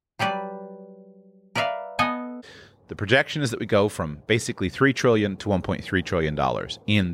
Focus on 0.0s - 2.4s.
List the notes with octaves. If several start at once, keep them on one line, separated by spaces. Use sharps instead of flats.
F#3 G3 B4 D5
A#4 B4 D5 E5 F5
B3 A4 D#5 G#5